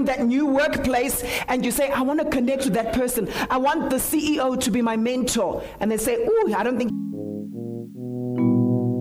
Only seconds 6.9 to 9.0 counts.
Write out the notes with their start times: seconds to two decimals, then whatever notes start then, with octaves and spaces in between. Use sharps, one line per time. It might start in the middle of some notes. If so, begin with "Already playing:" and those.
Already playing: E3 G#3 C#4
7.13 G#2
7.53 A#2
7.96 B2
8.36 A#2 G3 B3 E4